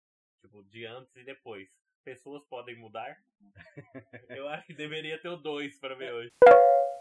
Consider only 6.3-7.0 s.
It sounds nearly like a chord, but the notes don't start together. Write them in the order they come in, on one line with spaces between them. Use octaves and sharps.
B4 F5 C#5